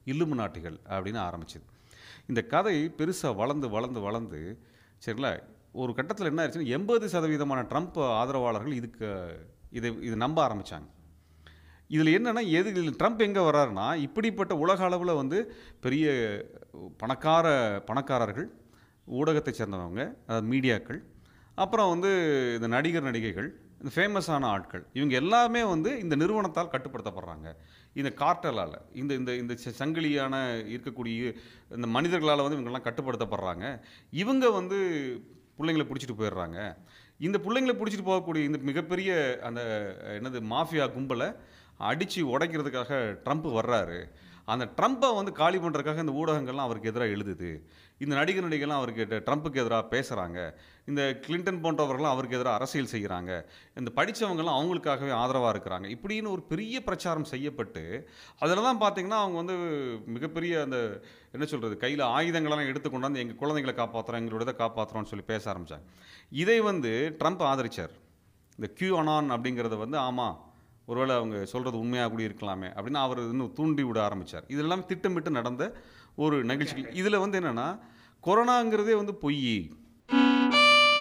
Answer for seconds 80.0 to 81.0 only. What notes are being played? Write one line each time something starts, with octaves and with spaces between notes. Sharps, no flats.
B3 C#4
D5